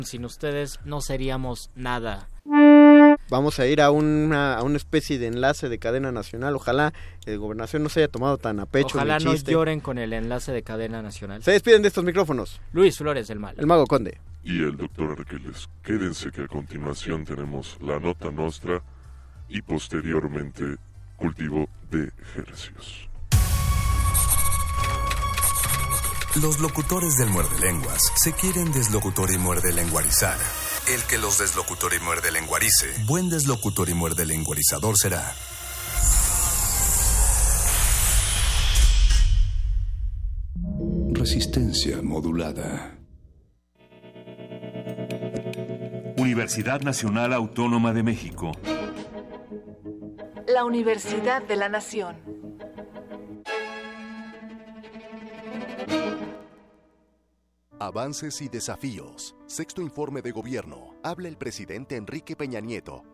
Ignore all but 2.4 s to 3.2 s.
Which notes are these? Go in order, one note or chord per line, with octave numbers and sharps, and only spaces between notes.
D4